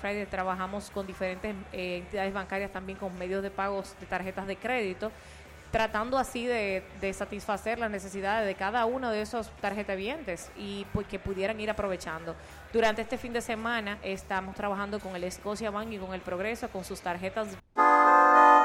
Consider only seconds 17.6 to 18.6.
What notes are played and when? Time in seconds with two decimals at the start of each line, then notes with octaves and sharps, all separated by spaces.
17.77 B3 D4 F4 G#4
18.06 C5
18.35 D#5